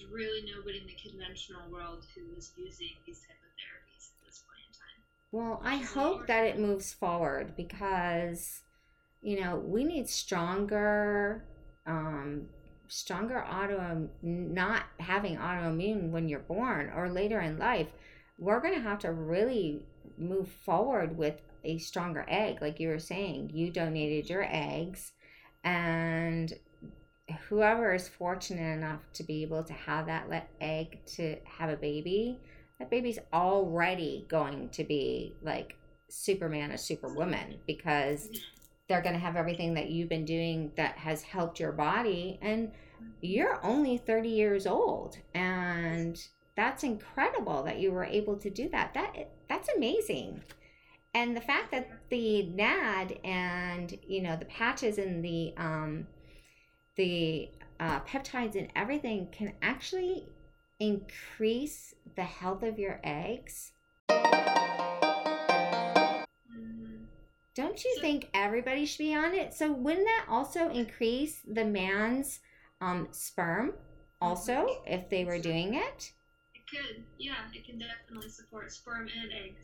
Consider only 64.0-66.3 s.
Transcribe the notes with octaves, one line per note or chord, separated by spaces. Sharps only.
A#3 D#5
A#5
D#4 G5
G5
F3 A#5
F3
D#4 G5
D#4
F3 G5
A#3
D#4 G5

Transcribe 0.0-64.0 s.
really nobody in the conventional world who is using these type of therapies at this point in time. Well, I hope that it moves forward because, you know, we need stronger, um, stronger auto, not having autoimmune when you're born or later in life. We're going to have to really move forward with a stronger egg. Like you were saying, you donated your eggs and whoever is fortunate enough to be able to have that egg to have a baby, that baby's already going to be like Superman or Superwoman because they're going to have everything that you've been doing that has helped your body. And you're only 30 years old. And that's incredible that you were able to do that. That That's amazing. And the fact that the NAD and, you know, the patches and the, um, the uh, peptides and everything can actually increase the health of your eggs.